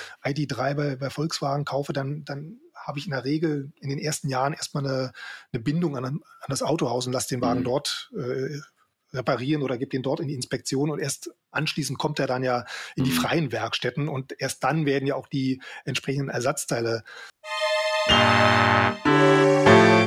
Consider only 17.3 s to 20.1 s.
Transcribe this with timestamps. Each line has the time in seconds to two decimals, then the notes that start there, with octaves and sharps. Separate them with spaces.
17.42 D#5 A5 C6
18.09 G2 A#2 F7 G7
19.05 D3 E4 G4 C#5
19.66 A2 F3 A3 D6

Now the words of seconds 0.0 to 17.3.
ID3 bei, bei Volkswagen kaufe, dann, dann habe ich in der Regel in den ersten Jahren erstmal eine, eine Bindung an, an das Autohaus und lasse den Wagen mhm. dort äh, reparieren oder gebe den dort in die Inspektion und erst anschließend kommt er dann ja in die mhm. freien Werkstätten und erst dann werden ja auch die entsprechenden Ersatzteile